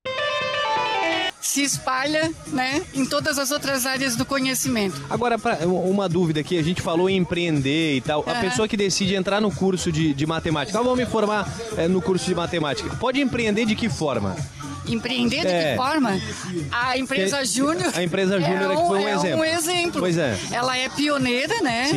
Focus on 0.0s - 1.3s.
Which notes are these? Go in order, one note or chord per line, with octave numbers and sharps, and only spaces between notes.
C5
D5
C5
C5
D5
A4
B4
A4
G4
E4
F#4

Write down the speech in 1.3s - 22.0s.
Se espalha, né, em todas as outras áreas do conhecimento. Agora, pra, uma dúvida aqui, a gente falou em empreender e tal. A Aham. pessoa que decide entrar no curso de, de matemática, ah, vamos me formar é, no curso de matemática, pode empreender de que forma? Empreender de É. que forma? A empresa Júnior. a empresa Júnior é que foi um é exemplo. um exemplo. Pois é. Ela é pioneira, né?